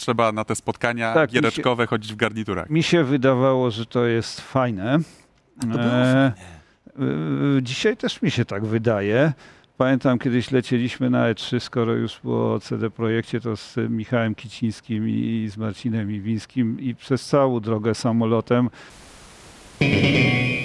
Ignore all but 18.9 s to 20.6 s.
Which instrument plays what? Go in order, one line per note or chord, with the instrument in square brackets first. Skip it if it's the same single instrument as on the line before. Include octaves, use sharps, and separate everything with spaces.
[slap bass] C#3
G2
C#3
B2